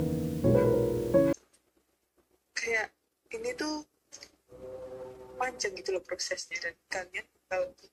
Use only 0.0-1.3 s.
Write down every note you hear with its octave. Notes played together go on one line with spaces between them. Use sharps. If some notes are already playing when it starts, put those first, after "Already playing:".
Already playing: F#1 E2 D#3 A#3 B4
B1 A#2 G#3 B3 C#5
B4
A#4
B4
C#3 E3 C#5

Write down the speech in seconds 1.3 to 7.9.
kayak ini tuh panjang gitu loh prosesnya dan kalian bakal